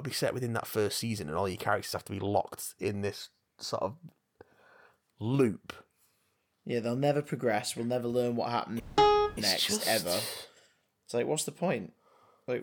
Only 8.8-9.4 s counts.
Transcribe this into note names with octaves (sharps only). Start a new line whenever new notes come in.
G#4